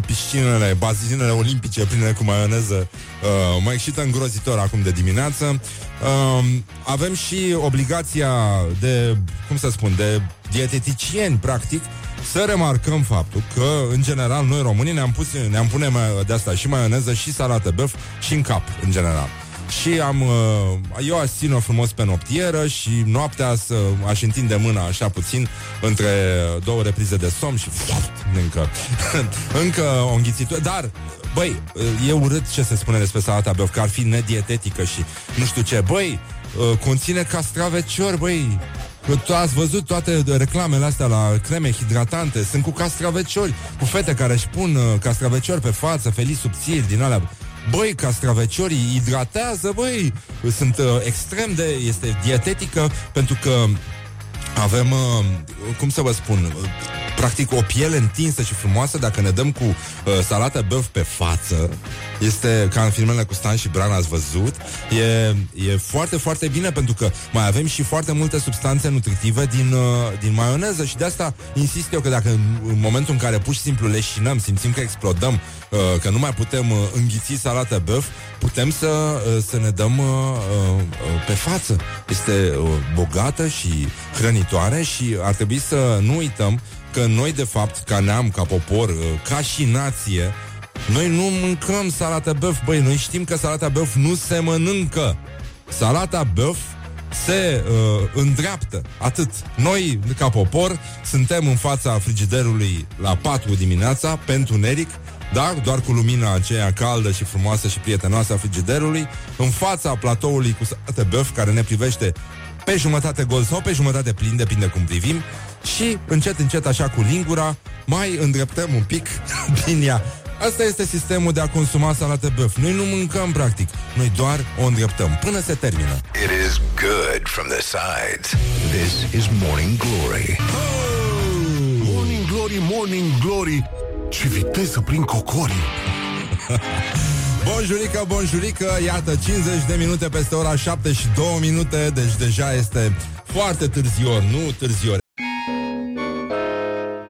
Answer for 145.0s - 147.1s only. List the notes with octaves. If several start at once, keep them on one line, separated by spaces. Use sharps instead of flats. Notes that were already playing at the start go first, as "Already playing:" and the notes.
B3 G#5 A#5 C7 C#7
C#2 B3
D#2 D4 C#6
G#2 D#4 F4 E5 E6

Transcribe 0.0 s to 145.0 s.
piscinele, bazinele olimpice pline cu maioneză uh, mă excită îngrozitor acum de dimineață, uh, avem și obligația de, cum să spun, de dieteticieni, practic, să remarcăm faptul că, în general, noi românii ne-am, pus, ne-am pune de asta și maioneză și salată băf și în cap, în general. Și am uh, Eu aș ține-o frumos pe noptieră Și noaptea să aș întinde mâna Așa puțin Între două reprize de somn Și încă Încă o înghițitură Dar Băi, e urât ce se spune despre salata beof Că ar fi nedietetică și nu știu ce. Băi, uh, conține castraveciori Băi, Tu ați văzut toate reclamele astea la creme hidratante? Sunt cu castraveciori Cu fete care își pun uh, castraveciori pe față Felii subțiri din alea Băi, castraveciorii hidratează, băi, sunt uh, extrem de... este dietetică pentru că avem, uh, cum să vă spun, uh, practic o piele întinsă și frumoasă dacă ne dăm cu uh, salată băf pe față. Este ca în filmele cu Stan și Bran ați văzut. E, e foarte, foarte bine pentru că mai avem și foarte multe substanțe nutritive din, uh, din maioneză și de asta insist eu că dacă în, în momentul în care pur și simplu leșinăm, simțim că explodăm, uh, că nu mai putem uh, înghiți salată băf, putem să, uh, să ne dăm uh, uh, pe față. Este uh, bogată și hrănitoare și ar trebui să nu uităm că noi, de fapt, ca neam, ca popor, uh, ca și nație, noi nu mâncăm salata băf, băi, noi știm că salata băf nu se mănâncă. Salata băf se uh, îndreaptă. Atât. Noi, ca popor, suntem în fața frigiderului la 4 dimineața, pentru neric, dar doar cu lumina aceea caldă și frumoasă și prietenoasă a frigiderului, în fața platoului cu salată băf, care ne privește pe jumătate gol sau pe jumătate plin, depinde cum privim, și încet, încet, așa cu lingura, mai îndreptăm un pic din ea. Asta este sistemul de a consuma salată băf. Noi nu mâncăm, practic. Noi doar o îndreptăm până se termină. It is good from the sides. This is Morning Glory. Oh! Morning Glory, Morning Glory Ce viteză prin cocorii Bonjurică, bonjurică, iată 50 de minute peste ora 7 și 2 minute, deci deja este foarte târzior, nu târzior,